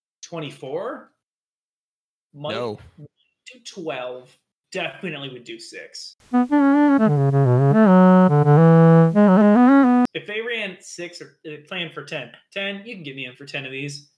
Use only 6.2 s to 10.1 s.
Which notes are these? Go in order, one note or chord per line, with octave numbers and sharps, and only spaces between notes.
B3
D4
C#4
D4
C#4
A3
D3
C#3
C#3
B2
C#3
A3
F#3
D3
D3
E3
G#3
F#3
A3
G#3
B3
C#4
B3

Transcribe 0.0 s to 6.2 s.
24. Might no. Do 12. Definitely would do six.